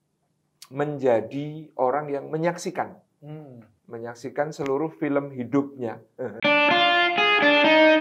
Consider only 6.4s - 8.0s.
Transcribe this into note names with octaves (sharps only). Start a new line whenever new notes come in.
D4
F4
G#4
D4
D#4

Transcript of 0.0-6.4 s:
menjadi orang yang menyaksikan Hmm. menyaksikan seluruh film hidupnya.